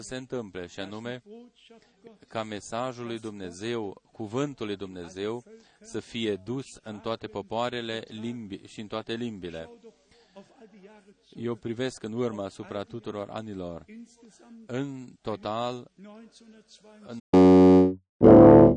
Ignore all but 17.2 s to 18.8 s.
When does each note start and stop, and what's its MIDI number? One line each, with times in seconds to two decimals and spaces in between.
17.33 17.87 42
18.23 18.69 31
18.23 18.64 38
18.23 18.64 45